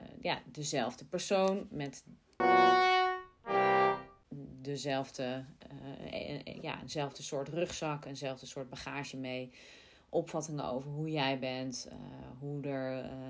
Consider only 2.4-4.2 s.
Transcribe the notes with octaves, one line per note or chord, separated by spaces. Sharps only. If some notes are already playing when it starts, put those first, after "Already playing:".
Already playing: A#2 F#3 B3 F#4
C3 E3 G3 A#3 G4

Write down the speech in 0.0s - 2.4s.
ja, dezelfde persoon met